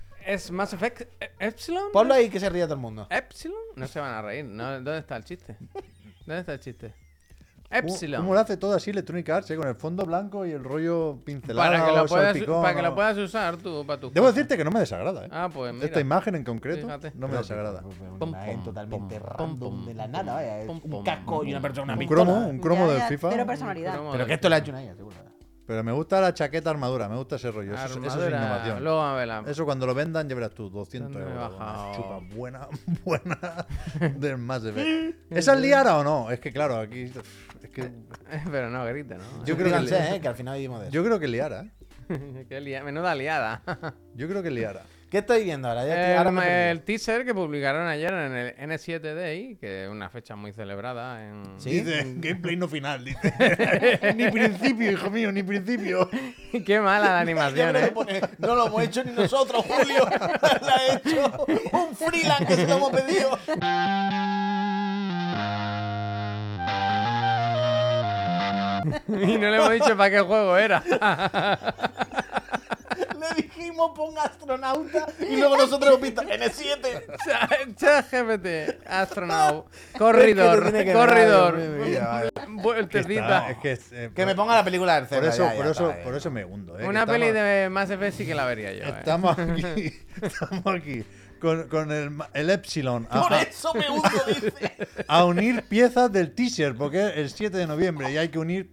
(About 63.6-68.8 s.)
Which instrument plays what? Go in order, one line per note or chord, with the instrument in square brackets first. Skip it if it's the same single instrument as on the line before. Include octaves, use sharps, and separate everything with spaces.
[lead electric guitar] F3 [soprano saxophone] G5
[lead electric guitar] G3
[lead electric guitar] G3 [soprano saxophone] G#5
[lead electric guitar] F3 [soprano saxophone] G5
[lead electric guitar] G#2 [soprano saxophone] F5
[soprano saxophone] F5
[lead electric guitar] F2 [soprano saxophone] G5
[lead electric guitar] G#2
G2
[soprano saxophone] G5
[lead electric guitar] G#2
[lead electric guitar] A#2 [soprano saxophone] G#5
[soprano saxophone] G5
F5
D#5
[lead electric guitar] G#2 [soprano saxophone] F5
[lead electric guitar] G2
F2
G2
G2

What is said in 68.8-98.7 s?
y no le hemos dicho para qué juego era. Le dijimos ponga astronauta y luego nosotros hemos visto N7. ChatGPT, astronaut, corredor, tiene que corredor, ver, vale. Está- vueltecita. es que, es, eh, Que me ponga la película del por eso, ya, ya por, eso, por eso me hundo. eh, que Una estamos- peli de Mass Effect sí que la vería yo. ¿eh? Estamos aquí, estamos aquí con, con el, ma- el Epsilon Por a, eso me hundo, dice. a unir piezas del teaser, porque es el 7 de noviembre y hay que unir